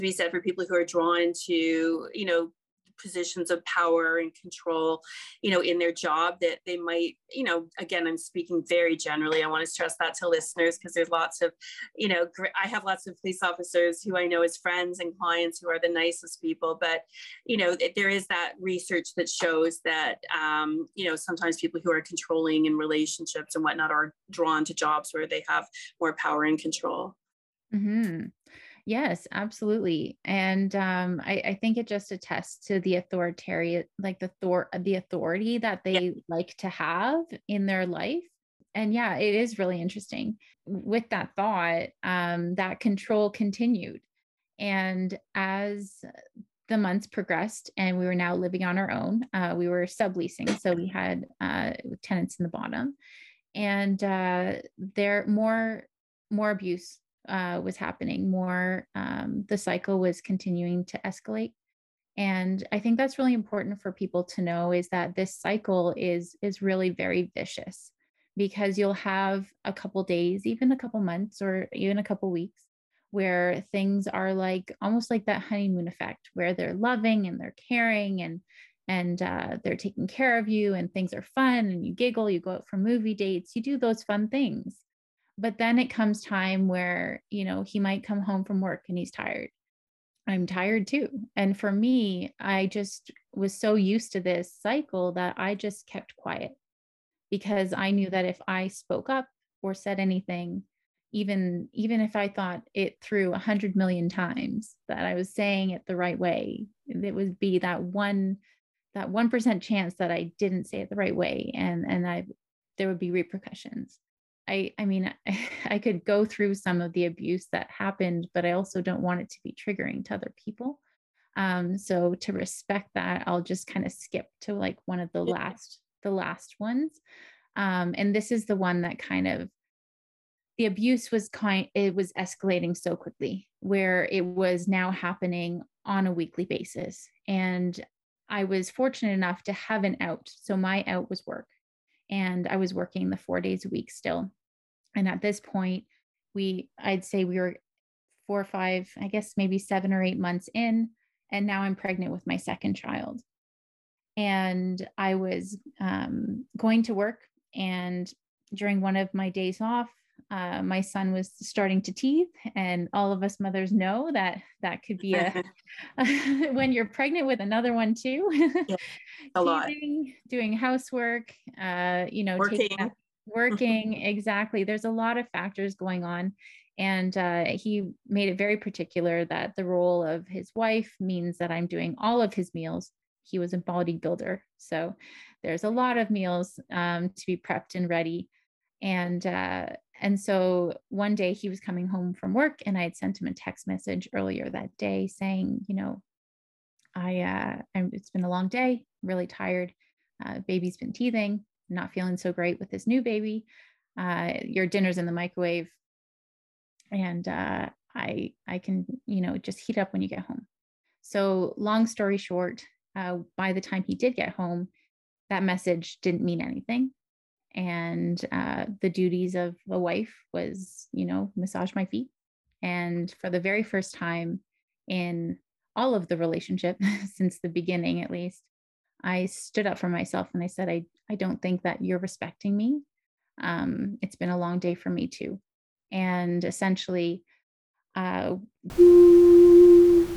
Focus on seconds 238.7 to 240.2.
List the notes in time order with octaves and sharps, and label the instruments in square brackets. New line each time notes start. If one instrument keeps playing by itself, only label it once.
[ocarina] F4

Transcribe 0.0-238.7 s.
be said for people who are drawn to you know positions of power and control, you know, in their job that they might, you know, again, I'm speaking very generally. I want to stress that to listeners because there's lots of, you know, I have lots of police officers who I know as friends and clients who are the nicest people. But, you know, there is that research that shows that, um, you know, sometimes people who are controlling in relationships and whatnot are drawn to jobs where they have more power and control. Mm-hmm. Yes, absolutely. And um, I, I, think it just attests to the authoritarian, like the thor- the authority that they yeah. like to have in their life. And yeah, it is really interesting. With that thought, um, that control continued. And as the months progressed and we were now living on our own, uh, we were subleasing. So we had uh, tenants in the bottom. And uh, there more more abuse uh, was happening, more um, the cycle was continuing to escalate. And I think that's really important for people to know is that this cycle is is really very vicious because you'll have a couple days, even a couple months, or even a couple weeks where things are like almost like that honeymoon effect, where they're loving and they're caring and and uh, they're taking care of you and things are fun and you giggle you go out for movie dates you do those fun things but then it comes time where you know he might come home from work and he's tired i'm tired too and for me i just was so used to this cycle that i just kept quiet because i knew that if i spoke up or said anything even even if i thought it through a hundred million times that i was saying it the right way it would be that one that 1% chance that I didn't say it the right way and and I there would be repercussions. I I mean I could go through some of the abuse that happened but I also don't want it to be triggering to other people. Um, so to respect that I'll just kind of skip to like one of the last the last ones. Um, and this is the one that kind of the abuse was kind it was escalating so quickly where it was now happening on a weekly basis and I was fortunate enough to have an out. So my out was work. And I was working the four days a week still. And at this point, we, I'd say we were four or five, I guess maybe seven or eight months in. And now I'm pregnant with my second child. And I was um, going to work. And during one of my days off, uh, my son was starting to teeth and all of us mothers know that that could be a when you're pregnant with another one too yeah, a lot doing housework uh, you know working, working exactly. There's a lot of factors going on. And uh, he made it very particular that the role of his wife means that i'm doing all of his meals. He was a bodybuilder. So there's a lot of meals um, to be prepped and ready. And uh, and so one day he was coming home from work, and I had sent him a text message earlier that day saying, you know, I uh, I'm, it's been a long day, really tired. Uh, baby's been teething, not feeling so great with this new baby. Uh, your dinner's in the microwave, and uh, I I can you know just heat up when you get home. So long story short, uh, by the time he did get home, that message didn't mean anything and uh, the duties of a wife was you know massage my feet and for the very first time in all of the relationship since the beginning at least i stood up for myself and i said i, I don't think that you're respecting me um, it's been a long day for me too and essentially uh,